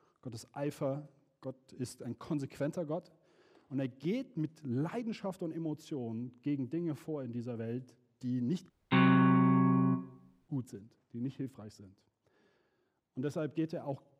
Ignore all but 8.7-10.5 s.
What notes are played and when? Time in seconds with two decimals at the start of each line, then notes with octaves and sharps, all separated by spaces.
8.92 C3 F#3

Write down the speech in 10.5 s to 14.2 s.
gut sind, die nicht hilfreich sind. Und deshalb geht er auch